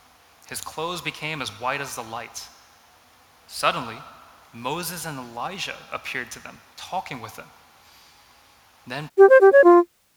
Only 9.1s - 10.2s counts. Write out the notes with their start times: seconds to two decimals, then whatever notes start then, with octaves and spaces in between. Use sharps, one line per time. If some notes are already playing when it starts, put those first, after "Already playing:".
9.18 G4
9.30 C5
9.41 G4
9.53 C#5
9.64 F4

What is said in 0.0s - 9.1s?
His clothes became as white as the light. Suddenly, Moses and Elijah appeared to them, talking with them. Then